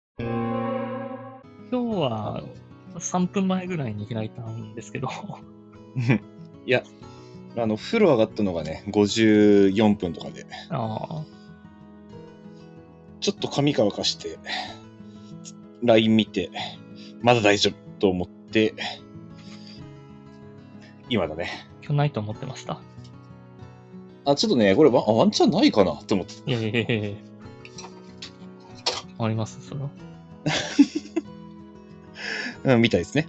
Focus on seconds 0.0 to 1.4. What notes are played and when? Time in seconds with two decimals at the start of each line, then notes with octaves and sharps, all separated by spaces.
0.19 A#2 C4 B4 C#5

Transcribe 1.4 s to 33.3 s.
今日は 3分前ぐらいに開いたんですけど、いや、あの、風呂上がったのがね、54分とかで、あ ちょっと髪乾かして、LINE 見て、まだ大丈夫と思って、今だね。ー今日ないと思ってました。あ、ちょっとね、これワンあワンチャンないかなって思って。いやいやいやいやありますそれは。うん、みたいですね。